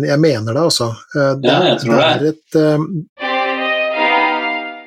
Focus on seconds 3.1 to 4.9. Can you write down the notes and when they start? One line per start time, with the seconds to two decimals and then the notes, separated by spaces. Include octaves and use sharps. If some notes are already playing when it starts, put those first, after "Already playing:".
3.21 C4 G4 D5
3.58 D#5
3.95 B3 D#4 G4 F5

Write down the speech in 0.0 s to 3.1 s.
jeg mener det, altså. Eh, det, Ja, jeg tror det. er et, eh,